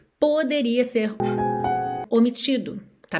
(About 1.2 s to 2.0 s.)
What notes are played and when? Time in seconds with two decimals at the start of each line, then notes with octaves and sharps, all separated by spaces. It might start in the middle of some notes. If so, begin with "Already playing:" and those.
Already playing: B2 G#3 G5
1.38 G#5
1.64 F#5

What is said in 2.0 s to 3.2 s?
omitido tá